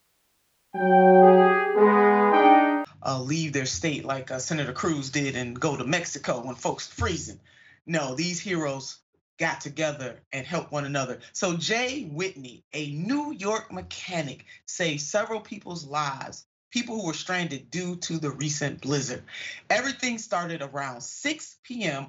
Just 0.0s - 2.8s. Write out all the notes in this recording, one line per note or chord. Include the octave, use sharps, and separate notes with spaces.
F#3 G5
G4 G#4
G#3 B3 G#4
D4 D#4 G5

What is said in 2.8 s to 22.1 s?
uh, leave their state like uh, Senator Cruz did and go to Mexico when folks freezing. No, these heroes got together and helped one another. So Jay Whitney, a New York mechanic, saved several people's lives, people who were stranded due to the recent blizzard. Everything started around 6 p.m.